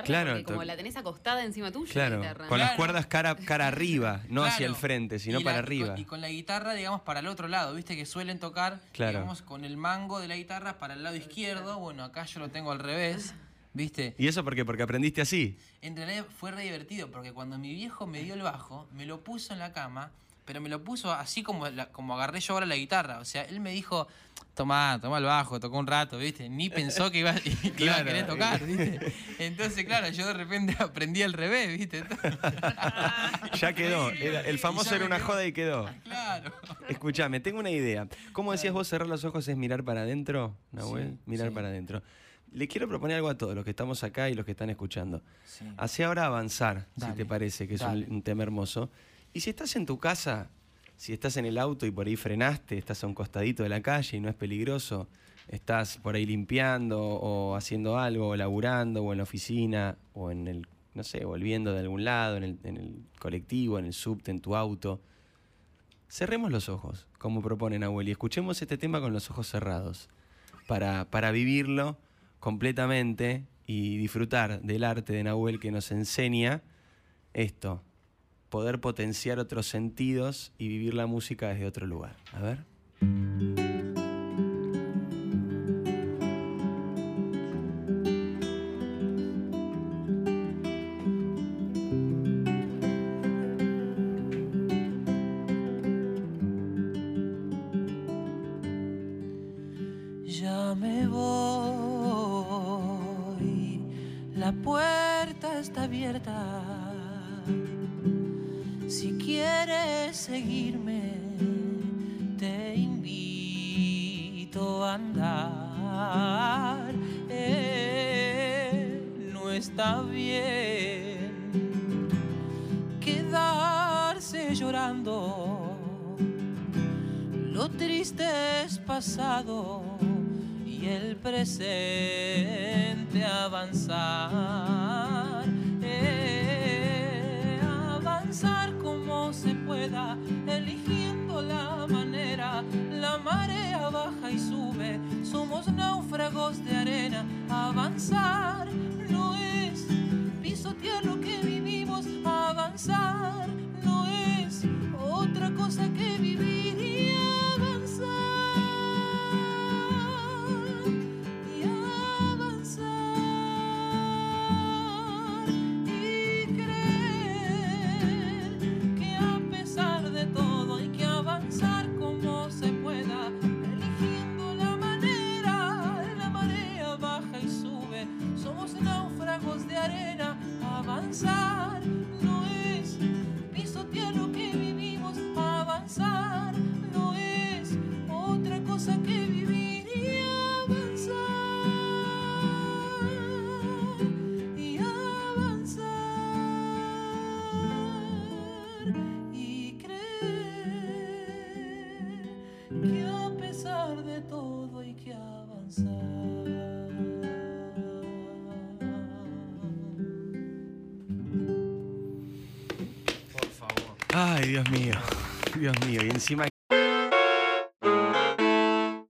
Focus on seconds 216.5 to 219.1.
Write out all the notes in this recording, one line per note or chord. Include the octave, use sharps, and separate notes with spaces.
B3 A4 C5
F4 F#4 A4 A#4 C#5
A2 G#3
C#3 G#3 A#3 A4 A#4 C5
A3 E4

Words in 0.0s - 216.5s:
Claro, porque como la tenés acostada encima tuya Claro, la guitarra. con las cuerdas cara, cara arriba, no hacia el frente, sino la- para con- arriba. Y con, la guitarra, digamos, para el otro lado. Viste que suelen tocar, Claro. digamos, con el mango de la guitarra para el lado izquierdo. Bueno, acá yo lo tengo al revés. ¿Viste? ¿Y eso por qué? Porque aprendiste así. En realidad fue re divertido porque cuando mi viejo me dio el bajo, me lo puso en la cama, pero me lo puso así como, la- como agarré yo ahora la guitarra. O sea, él me dijo, toma, toma el bajo, tocó un rato, ¿viste? Ni pensó que iba, que iba a querer tocar, ¿viste? Entonces, claro, yo de repente aprendí al revés, ¿viste? Ya quedó. Era- el famoso era una quedó. joda y quedó. Claro. Escuchame, tengo una idea. ¿Cómo decías vos cerrar los ojos es mirar para adentro, Nahuel? Sí, mirar sí. para adentro. Le quiero proponer algo a todos los que estamos acá y los que están escuchando. Sí. Ahora avanzar, si te parece, que es un tema hermoso. Y si estás en tu casa, si estás en el auto y por ahí frenaste, estás a un costadito de la calle y no es peligroso, estás por ahí limpiando o haciendo algo, o laburando, o en la oficina, o en el, no sé, volviendo de algún lado, en el, colectivo, en el subte, en tu auto. Cerremos los ojos, como propone Nahuel, y escuchemos este tema con los ojos cerrados, para, para vivirlo completamente y disfrutar del arte de Nahuel que nos enseña esto, poder potenciar otros sentidos y vivir la música desde otro lugar. A ver. Quieres seguirme, te invito a andar. Eh, no está bien quedarse llorando. Lo triste es pasado y el presente avanzar. Eh, avanzar pueda, eligiendo la manera. La marea baja y sube, somos náufragos de arena. Avanzar no es pisotear lo que vivimos, avanzar no es otra cosa que vivir. Encima